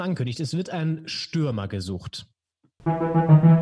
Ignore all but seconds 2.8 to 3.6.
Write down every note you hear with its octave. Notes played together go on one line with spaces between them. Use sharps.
E3
E3
E3
D#3
E3